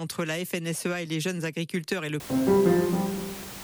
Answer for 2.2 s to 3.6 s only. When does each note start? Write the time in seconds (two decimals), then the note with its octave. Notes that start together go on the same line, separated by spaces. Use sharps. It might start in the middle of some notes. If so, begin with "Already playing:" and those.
2.30 C3 C4
2.47 G3 G4
2.66 F3 F4
2.92 G3 G4